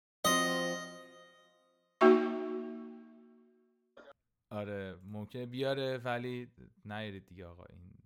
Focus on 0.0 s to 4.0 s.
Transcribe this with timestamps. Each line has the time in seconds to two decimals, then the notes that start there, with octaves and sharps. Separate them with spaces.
0.25 F3 C4 F#4 D#5
2.01 A#3 D#4 F#4 E5 C#6